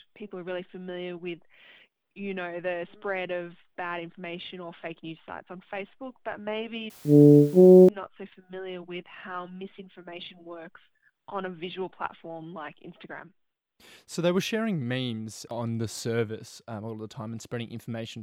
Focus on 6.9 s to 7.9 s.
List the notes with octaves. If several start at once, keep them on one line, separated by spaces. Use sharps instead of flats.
D3
F#3